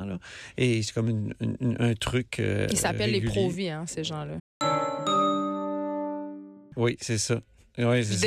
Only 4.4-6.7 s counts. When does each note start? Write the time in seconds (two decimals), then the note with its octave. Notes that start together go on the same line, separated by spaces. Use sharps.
4.61 D#3 C#4 D4 E6
5.07 G3 D4 D#6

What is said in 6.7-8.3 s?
Oui, c'est ça. Oui, Je ça.